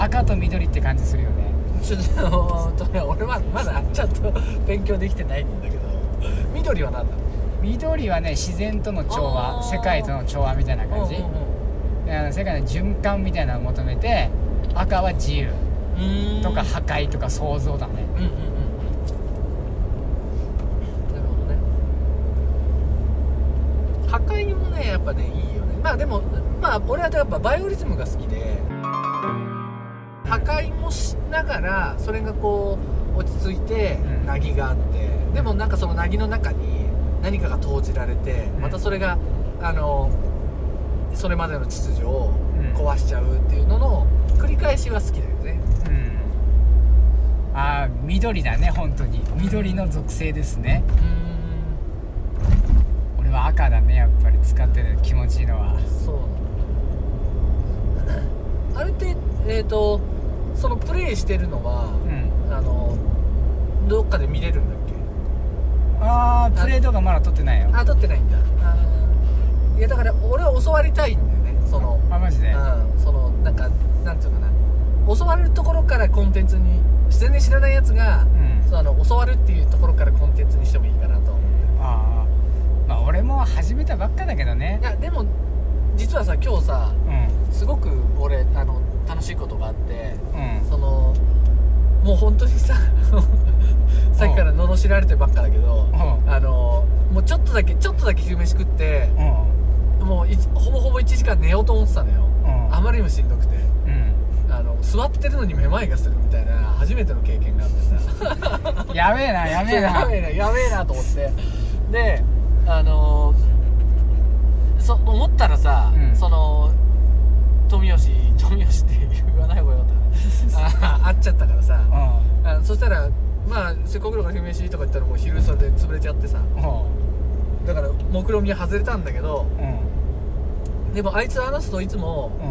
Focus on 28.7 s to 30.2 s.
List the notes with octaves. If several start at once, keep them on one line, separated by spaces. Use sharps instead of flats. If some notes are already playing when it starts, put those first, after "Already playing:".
Already playing: C#3 F#3 A3
C#6 D#6
C6 D6
C#6 D#6
C6 D6
A#2 G3 C#6 D#6